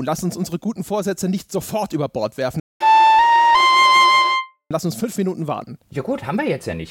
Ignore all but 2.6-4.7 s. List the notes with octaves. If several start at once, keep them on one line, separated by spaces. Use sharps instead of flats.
A5
A#5
C6